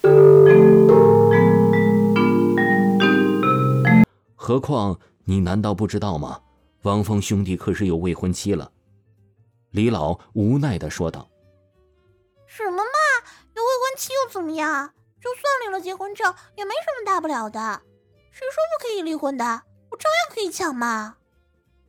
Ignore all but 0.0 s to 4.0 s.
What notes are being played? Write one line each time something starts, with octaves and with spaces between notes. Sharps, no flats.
D3 G4 A4
F3 A3 C4
A2 G#4 A#4
F3 G#3 B3
G#3
B3 D4 F4
G3
C4 D#4 G4
C3
F3 A3